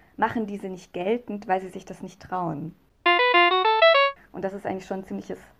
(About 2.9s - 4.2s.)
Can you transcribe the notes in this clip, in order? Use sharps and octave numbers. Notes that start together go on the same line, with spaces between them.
F4
B4
F4
F#4
A4
E5
C#5